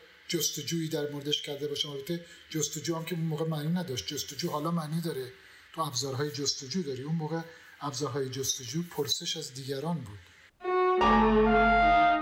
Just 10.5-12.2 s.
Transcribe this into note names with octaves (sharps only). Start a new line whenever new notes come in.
F#4
G1 A3 G#5 A#5 D6
F5
D#4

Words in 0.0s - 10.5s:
جستجویی در موردش کرده باشم. البته جستجو هم که اون موقع معنی نداشت. جستجو حالا معنی داره. تو ابزارهای جستجو داری. اون موقع ابزارهای جستجو پرسش از دیگران بود.